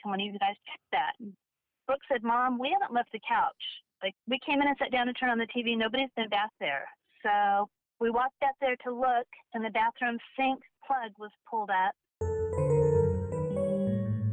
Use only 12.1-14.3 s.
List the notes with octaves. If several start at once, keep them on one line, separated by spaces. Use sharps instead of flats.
F2 A4
F2
B4
D3 C5
A#4
F2
A4
F#2 A#4
F#2
D#3 B4
G3
C#5
G3
A2
G#2